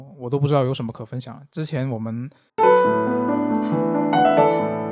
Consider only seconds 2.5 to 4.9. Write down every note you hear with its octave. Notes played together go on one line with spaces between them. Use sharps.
A4
F#3 B4
A2
B3
D4
A3
E3
D4
E3 F#5
E5
E3 A4 D5
A2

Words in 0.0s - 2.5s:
我都不知道有什么可分享了。之前我们